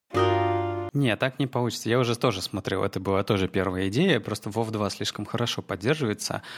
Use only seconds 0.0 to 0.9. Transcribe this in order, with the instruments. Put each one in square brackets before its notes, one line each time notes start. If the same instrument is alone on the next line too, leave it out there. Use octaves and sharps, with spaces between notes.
[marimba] G2 F#4 D#6 [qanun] D4 A#4 G5 [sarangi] F4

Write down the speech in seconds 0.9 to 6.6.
Не, так не получится. Я уже тоже смотрел, это была тоже первая идея, просто WoW 2 слишком хорошо поддерживается,